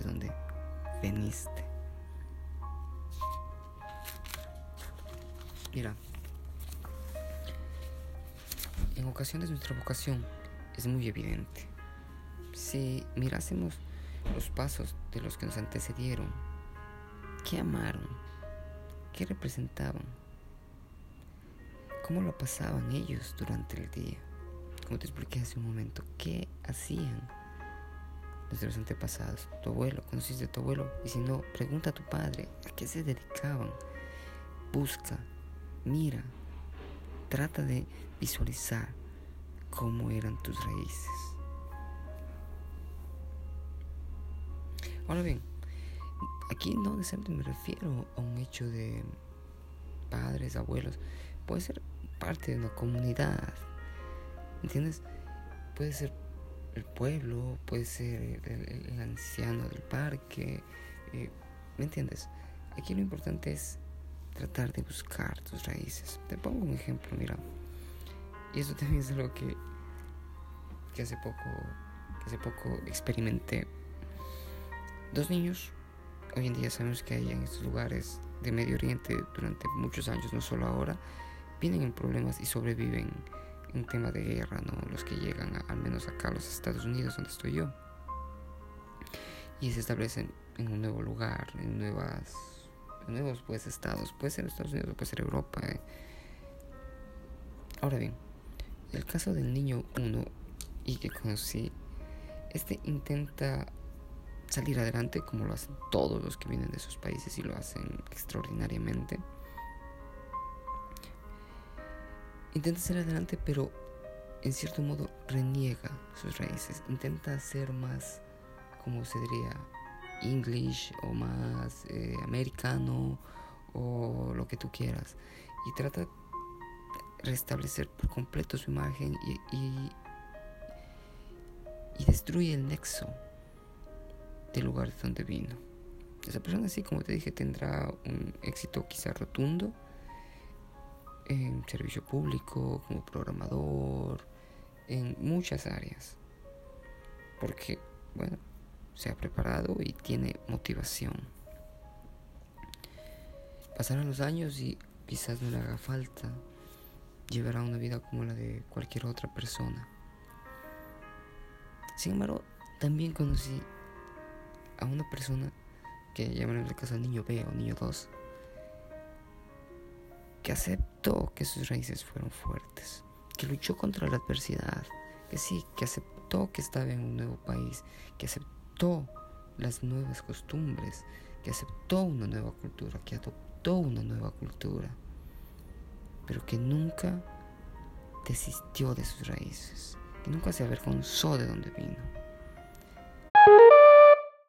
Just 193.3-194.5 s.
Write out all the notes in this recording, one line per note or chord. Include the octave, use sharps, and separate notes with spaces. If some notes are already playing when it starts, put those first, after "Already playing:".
G#5
G#4
A#4
D5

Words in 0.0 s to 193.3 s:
donde veniste. Mira, en ocasiones nuestra vocación es muy evidente. Si mirásemos los pasos de los que nos antecedieron. ¿Qué amaron? ¿Qué representaban? ¿Cómo lo pasaban ellos durante el día? Como te expliqué hace un momento, ¿qué hacían nuestros antepasados? Tu abuelo, conociste a tu abuelo, y si no, pregunta a tu padre, ¿a qué se dedicaban? Busca, mira, trata de visualizar cómo eran tus raíces. Ahora bien, aquí no necesariamente me refiero a un hecho de padres, abuelos. Puede ser parte de una comunidad. ¿Entiendes? Puede ser el pueblo, puede ser el, anciano del parque. Eh, ¿Me entiendes? Aquí lo importante es tratar de buscar tus raíces. Te pongo un ejemplo, mira. Y eso también es algo que, que hace poco que hace poco experimenté Dos niños, hoy en día sabemos que hay en estos lugares de Medio Oriente durante muchos años, no solo ahora, vienen en problemas y sobreviven en tema de guerra, ¿no? Los que llegan al menos acá a los Estados Unidos, donde estoy yo. Y se establecen en un nuevo lugar, en nuevas nuevos pues estados, puede ser Estados Unidos puede ser Europa. ¿eh? Ahora bien, el caso del niño 1 y que conocí, este intenta salir adelante como lo hacen todos los que vienen de esos países y lo hacen extraordinariamente. Intenta salir adelante, pero en cierto modo reniega sus raíces. Intenta ser más, como se diría, English o más eh, americano o lo que tú quieras. Y trata de restablecer por completo su imagen y, y, y destruye el nexo del lugar de donde vino. Esa persona, así como te dije, tendrá un éxito quizá rotundo en servicio público, como programador, en muchas áreas. Porque, bueno, se ha preparado y tiene motivación. Pasarán los años y quizás no le haga falta. Llevará una vida como la de cualquier otra persona. Sin embargo, también conocí a una persona que llaman en el caso al niño B o niño 2, que aceptó que sus raíces fueron fuertes, que luchó contra la adversidad, que sí, que aceptó que estaba en un nuevo país, que aceptó las nuevas costumbres, que aceptó una nueva cultura, que adoptó una nueva cultura, pero que nunca desistió de sus raíces, que nunca se avergonzó de donde vino.